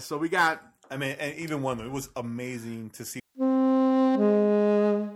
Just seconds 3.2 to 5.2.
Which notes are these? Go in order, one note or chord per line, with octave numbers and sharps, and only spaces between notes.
C4
G#3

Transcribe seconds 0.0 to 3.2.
So we got I mean, and even Wonder, it was amazing to see.